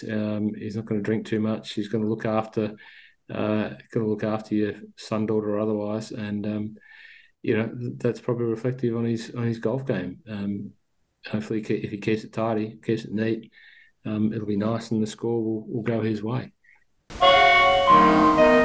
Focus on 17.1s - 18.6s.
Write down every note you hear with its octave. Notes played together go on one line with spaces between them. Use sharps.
C#5 F5 F#5 C#6
D2 D#3 F#3 C6
E2 A#4 D#5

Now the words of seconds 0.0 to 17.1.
Um, he's not going to drink too much. He's going to look after uh, going to look after your son, daughter, or otherwise, and um, you know that's probably reflective on his on his golf game. Um, hopefully, if he keeps it tidy, keeps it neat, um, it'll be nice, and the score will, will go his way.